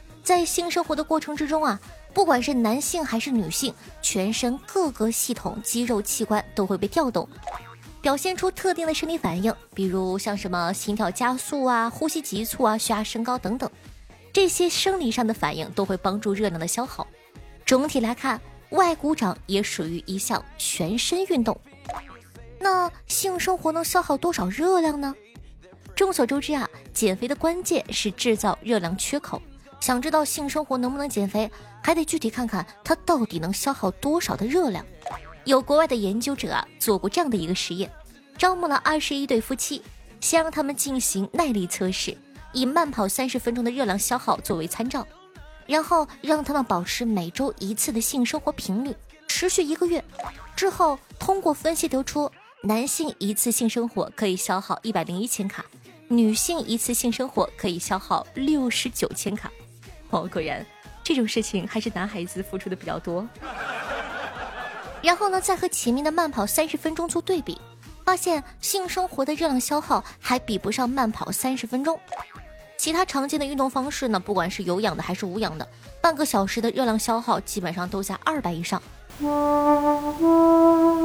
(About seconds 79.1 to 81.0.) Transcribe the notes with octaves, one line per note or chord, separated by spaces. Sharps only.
D4
E4